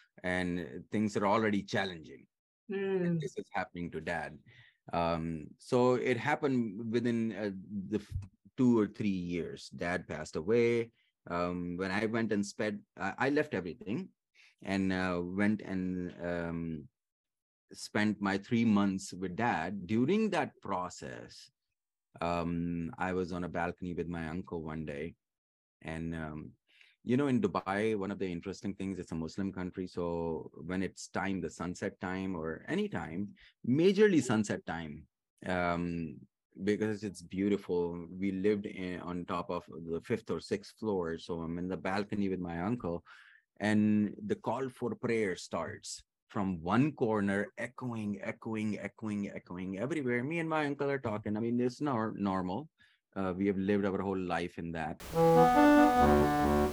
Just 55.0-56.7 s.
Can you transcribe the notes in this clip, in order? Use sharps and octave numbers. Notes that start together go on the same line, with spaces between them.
E3
B3
D4
B3
D2
D3
D2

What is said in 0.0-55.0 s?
and things are already challenging. Mm. This is happening to dad. Um, so it happened within uh, the two or three years. Dad passed away. Um, when I went and sped, I left everything and uh, went and um, spent my three months with dad. During that process, um, I was on a balcony with my uncle one day. And, um, you know, in Dubai, one of the interesting things, it's a Muslim country. So when it's time, the sunset time or any time, majorly sunset time, um, because it's beautiful. We lived in, on top of the fifth or sixth floor. So I'm in the balcony with my uncle and the call for prayer starts from one corner, echoing, echoing, echoing, echoing everywhere. Me and my uncle are talking. I mean, it's not normal. Uh, we have lived our whole life in that.